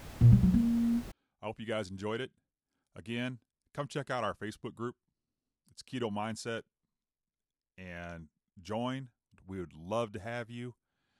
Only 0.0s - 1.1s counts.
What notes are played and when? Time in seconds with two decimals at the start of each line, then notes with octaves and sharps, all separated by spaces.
0.21 A#2
0.32 G3
0.43 F#3
0.54 A#3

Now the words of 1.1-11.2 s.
I hope you guys enjoyed it. Again, come check out our Facebook group. It's Keto Mindset and join. We would love to have you.